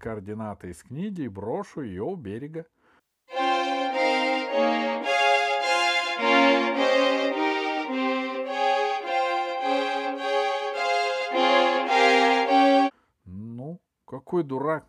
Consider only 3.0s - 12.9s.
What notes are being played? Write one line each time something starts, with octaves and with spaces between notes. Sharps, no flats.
C#4 F4 C5 G5
C4 D#4 A#4 F5
A#3 D#4 G#4 C#5
G#4 C#5 F5 G#5
F4 C5 F5 G#5
A#3 C#4 F4 A#4
C#4 G4 C5 D#5
D#4 G4 A#4
C4 G4 C5
G#4 C#5 G5
F4 C5 G5
C#4 G#4 C5 G5
G#4 C#5 G5
G#4 C5 F5
C4 F4 G#4 C#5
C4 G4 A#4 F5 G#5
C#4 G4 C#5 G5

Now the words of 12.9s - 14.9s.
Ну, какой дурак